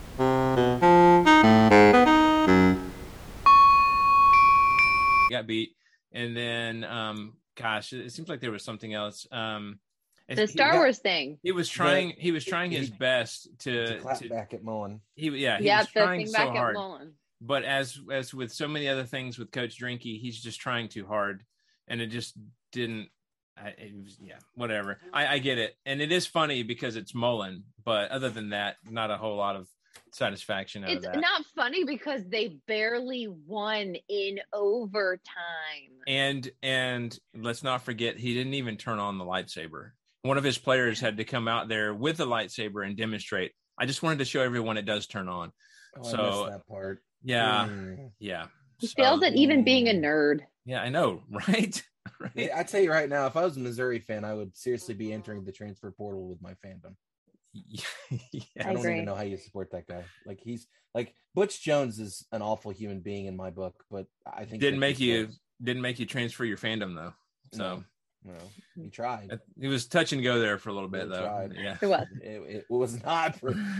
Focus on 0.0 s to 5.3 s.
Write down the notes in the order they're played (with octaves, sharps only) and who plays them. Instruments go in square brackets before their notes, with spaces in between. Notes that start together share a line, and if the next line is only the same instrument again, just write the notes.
[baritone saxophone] C3
B2
F3
D#4
A2
G#2
B3
D#4
F#2
[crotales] C#6
D7
D7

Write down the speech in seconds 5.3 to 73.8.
got beat, and then um, gosh, it, it seems like there was something else. Um, The Star got- Wars thing. He was trying. He was trying his he- best To to. clap to back at Mullen. he yeah. He Yeah, was the trying thing so back at hard. Mullen. but as as with so many other things with Coach Drinky, he's just trying too hard, and it just didn't. I, it was, yeah, whatever. I, I get it, and it is funny because it's Mullen, but other than that, not a whole lot of satisfaction out It's of that. not funny because they barely won in overtime. and and let's not forget, he didn't even turn on the lightsaber. One of his players had to come out there with the lightsaber and demonstrate. I just wanted to show everyone it does turn on. Oh, So- I missed that part. Yeah, Mm. yeah. He So- failed at even being a nerd. Yeah, I know, right? right. Yeah, I tell you right now, if I was a Missouri fan, I would seriously be entering the transfer portal with my fandom. yeah. I, I don't agree. even know how you support that guy. Like he's like Butch Jones is an awful human being in my book, but I think didn't make you Jones- didn't make you transfer your fandom though. So no, he tried. it was touch and go there for a little bit He though. tried. Yeah. It was. It, it was not for.